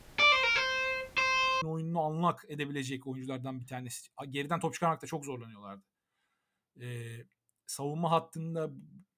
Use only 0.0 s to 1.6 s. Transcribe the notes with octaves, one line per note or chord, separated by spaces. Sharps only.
D5
C5
A#4
C5
C5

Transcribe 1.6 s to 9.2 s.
oyununu unlock edebilecek oyunculardan bir tanesi. Geriden top çıkarmakta çok zorlanıyorlardı. E, savunma hattında